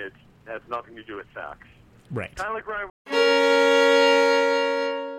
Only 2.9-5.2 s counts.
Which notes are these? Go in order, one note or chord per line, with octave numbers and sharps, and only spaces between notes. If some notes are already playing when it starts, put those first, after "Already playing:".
C#4 A#4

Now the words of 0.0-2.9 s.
it has nothing to do with sex. Right. Kind of like Ryan